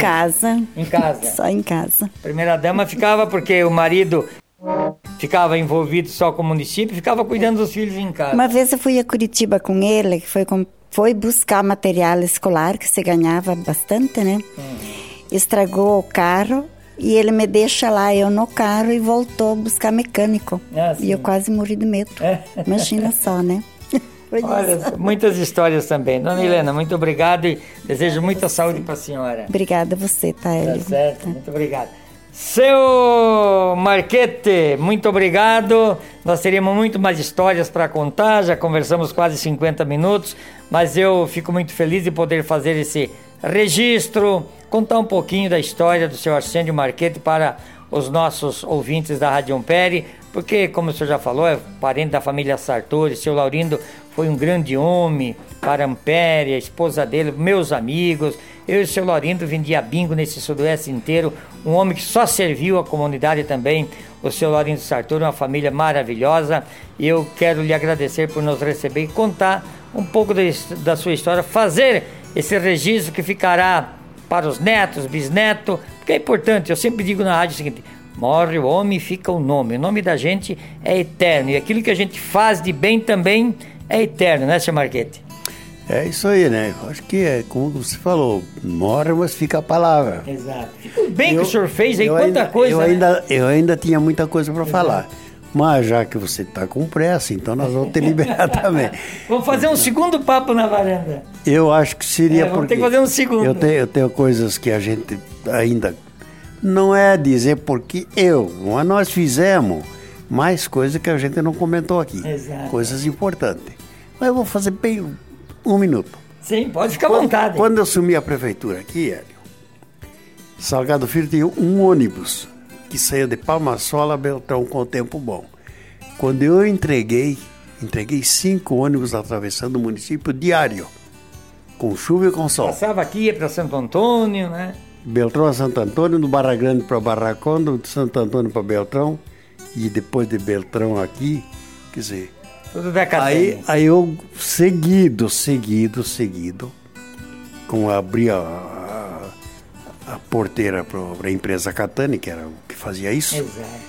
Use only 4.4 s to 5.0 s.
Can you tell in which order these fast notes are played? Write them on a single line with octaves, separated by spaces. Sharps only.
F#3 D#4 G3 D#3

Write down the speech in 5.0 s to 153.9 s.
ficava envolvido só com o município, ficava cuidando dos filhos em casa. Uma vez eu fui a Curitiba com ele, que foi, com- foi buscar material escolar, que se ganhava bastante, né? Estragou o carro e ele me deixa lá, eu no carro, e voltou buscar mecânico. Ah, e eu quase morri de medo. É. Imagina só, né? Olha, muitas histórias também. Dona Helena, muito obrigado e desejo muita saúde para a senhora. Obrigada a você, Tá Taélio. certo, muito obrigado. Seu Marquete, muito obrigado. Nós teríamos muito mais histórias para contar, já conversamos quase 50 minutos, mas eu fico muito feliz de poder fazer esse registro, contar um pouquinho da história do seu Arsênio Marquete para os nossos ouvintes da Rádio Ampere, porque, como o senhor já falou, é parente da família Sartori, seu Laurindo foi um grande homem para Ampere, a esposa dele, meus amigos. Eu e o seu Laurindo vendia bingo nesse sudoeste inteiro, um homem que só serviu a comunidade também. O seu Laurindo Sartori, uma família maravilhosa. E eu quero lhe agradecer por nos receber e contar um pouco da, his- da sua história, fazer esse registro que ficará para os netos, bisnetos, porque é importante. Eu sempre digo na rádio o seguinte: morre o homem, fica o nome. O nome da gente é eterno e aquilo que a gente faz de bem também é eterno, né, seu Marquete? É isso aí, né? Acho que é como você falou, morre, mas fica a palavra. Exato. O bem que Eu- o senhor fez aí, quanta ainda, coisa. Eu né? ainda, eu ainda tinha muita coisa para falar. Mas já que você está com pressa, então nós vamos te liberar também. Vamos fazer um segundo papo na varanda. Eu acho que seria É, vamos porque ter que fazer um segundo. Eu tenho, eu tenho coisas que a gente ainda não é dizer porque eu, mas nós fizemos mais coisas que a gente não comentou aqui. Exato. Coisas importantes. Mas eu vou fazer bem um minuto. Sim, pode ficar à vontade. Quando eu assumi a prefeitura aqui, Hélio, Salgado Filho tinha um ônibus que saía de Palmasola a Beltrão com o tempo bom. Quando eu entreguei, entreguei cinco ônibus atravessando o município diário, com chuva e com sol. Passava aqui, ia para Santo Antônio, né? Beltrão a Santo Antônio, do Barra Grande para Barracondo, de Santo Antônio para Beltrão, e depois de Beltrão aqui, quer dizer, Aí, aí eu, seguido, seguido, seguido, com abri a, a, a porteira para a empresa Catani, que era o que fazia isso, Exato.